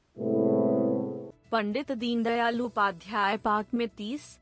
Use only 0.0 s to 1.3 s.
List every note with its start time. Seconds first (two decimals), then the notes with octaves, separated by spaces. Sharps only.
0.18 A2 C3 G#3 A3 B3 E4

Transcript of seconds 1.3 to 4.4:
पंडित दीनदयाल उपाध्याय पार्क में 30,